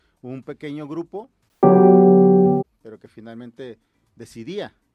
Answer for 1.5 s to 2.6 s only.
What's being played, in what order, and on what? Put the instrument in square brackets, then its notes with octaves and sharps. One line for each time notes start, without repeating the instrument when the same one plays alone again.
[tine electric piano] D3 F#3 B3 G4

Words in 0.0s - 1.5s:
un pequeño grupo